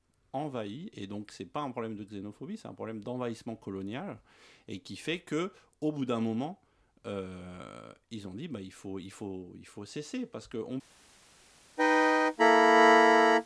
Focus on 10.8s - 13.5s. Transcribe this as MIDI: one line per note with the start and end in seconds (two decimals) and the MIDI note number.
11.79 12.28 63
11.79 12.28 71
11.79 12.28 75
11.79 12.28 79
12.40 13.37 58
12.40 13.37 64
12.40 13.37 69
12.40 13.37 82
12.40 13.37 83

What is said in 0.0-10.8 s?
Envahi et donc c'est pas un problème de xénophobie c'est un problème d'envahissement colonial et qui fait que au bout d'un moment euh, ils ont dit bah il faut il faut il faut cesser parce que on